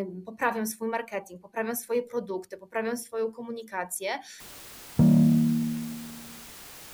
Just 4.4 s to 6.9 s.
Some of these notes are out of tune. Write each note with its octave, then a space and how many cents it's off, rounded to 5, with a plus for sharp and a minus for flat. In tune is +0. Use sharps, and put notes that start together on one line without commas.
D#3 +45 G3 -25 A#3 +0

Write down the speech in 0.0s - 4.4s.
poprawiam swój marketing, poprawiam swoje produkty, poprawiam swoją komunikację